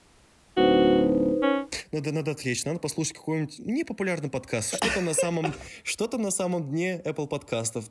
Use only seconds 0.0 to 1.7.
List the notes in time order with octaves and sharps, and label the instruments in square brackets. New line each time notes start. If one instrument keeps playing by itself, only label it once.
[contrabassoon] D1 [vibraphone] D#4 B4 C5 [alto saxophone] F#4
[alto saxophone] C#4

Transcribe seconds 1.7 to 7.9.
Надо, надо отвлечь, надо послушать какой-нибудь непопулярный подкаст. Что там на самом, что там на самом дне Apple подкастов?